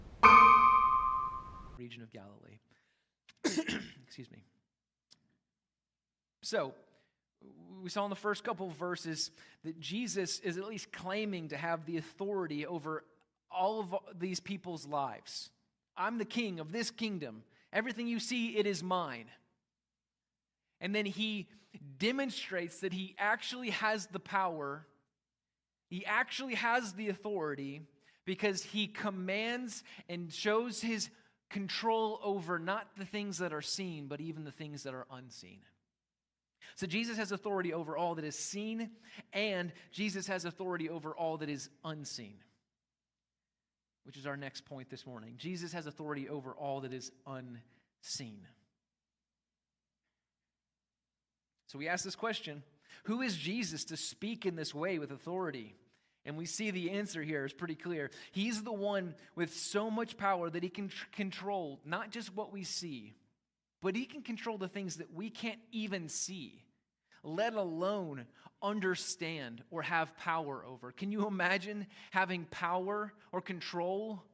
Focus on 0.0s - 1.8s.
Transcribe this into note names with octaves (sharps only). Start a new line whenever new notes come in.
C6 D6 D#6 C#7 D7